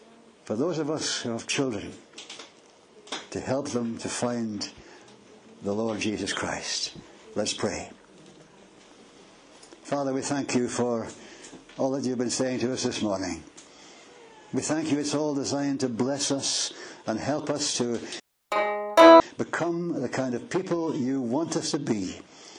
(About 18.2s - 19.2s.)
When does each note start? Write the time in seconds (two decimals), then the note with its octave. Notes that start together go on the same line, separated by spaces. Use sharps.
18.52 G#3
18.97 B3 E4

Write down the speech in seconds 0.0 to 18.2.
for those of us who have children to help them to find the Lord Jesus Christ. Let's pray. Father, we thank you for all that you've been saying to us this morning. We thank you, it's all designed to bless us and help us to